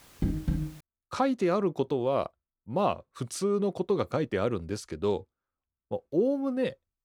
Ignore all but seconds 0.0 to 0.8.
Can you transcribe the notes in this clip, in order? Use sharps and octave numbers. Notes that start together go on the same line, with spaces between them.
D#3
D#3